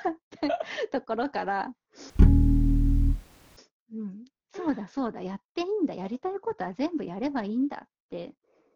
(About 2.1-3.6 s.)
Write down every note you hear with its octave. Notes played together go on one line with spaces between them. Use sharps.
D#1 C#4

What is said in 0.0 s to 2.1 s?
てなったところから、